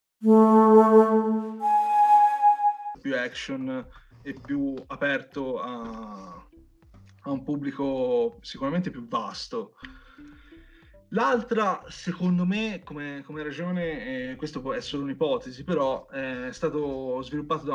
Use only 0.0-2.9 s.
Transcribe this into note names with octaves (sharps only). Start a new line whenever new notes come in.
A3
G#5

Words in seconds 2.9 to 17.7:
più action e più aperto a, a un pubblico sicuramente più vasto. L'altra, secondo me, come, come ragione, eh, questo è solo un'ipotesi, però è stato sviluppato da